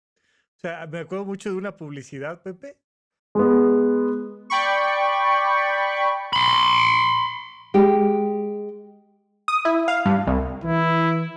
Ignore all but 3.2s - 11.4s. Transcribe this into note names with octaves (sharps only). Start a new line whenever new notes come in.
G#3 B3
D5 G5 B5 C#6
B5 C6
G#3 G4
D#6
E4
F5
G2
C2
E3 E4